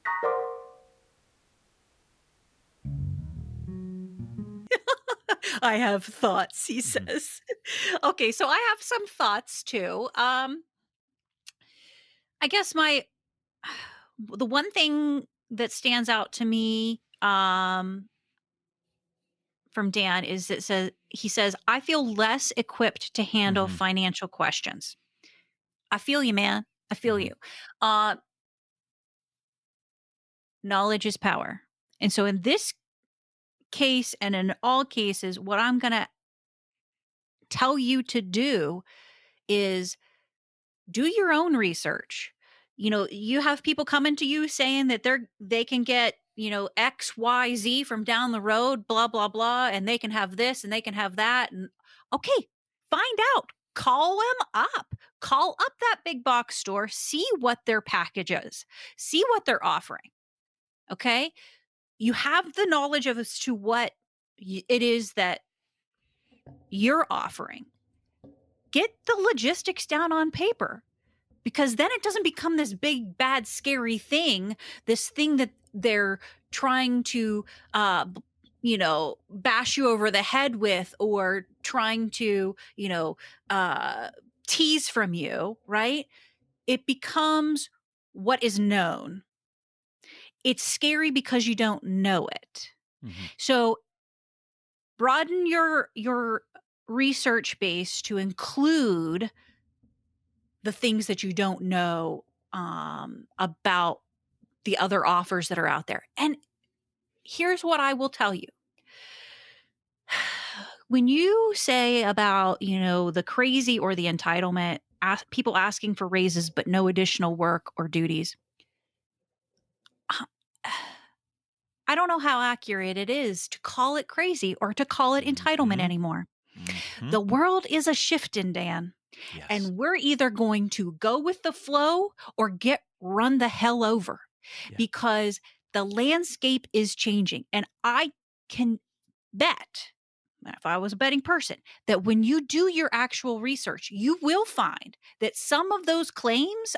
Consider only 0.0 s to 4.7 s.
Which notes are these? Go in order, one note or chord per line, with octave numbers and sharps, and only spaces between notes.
A#5 C#6 D#6 F#6 A#6 B6
A#4 C5 D5 F#5 C6 D6
C#2
F#1
D#2
D#1
F#3
A#2
G#3